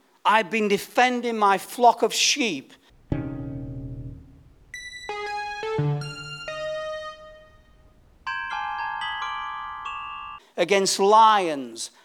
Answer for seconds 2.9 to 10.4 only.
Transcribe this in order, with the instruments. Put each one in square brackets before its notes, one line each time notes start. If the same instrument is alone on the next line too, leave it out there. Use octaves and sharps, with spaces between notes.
[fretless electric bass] D#1 C3 D#3 C#4
[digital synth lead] B6
G#4
G#5
A4
D3
F6
D#5
[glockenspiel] A#5 C6 G6 G#6 D7 E7
G#5 A5 D6 F6 C7 G7
A5 A#5 G#6
D#6 G#6 B6 F#7 G7
C6 D6 F6 D7
C#6 D6 E7 F7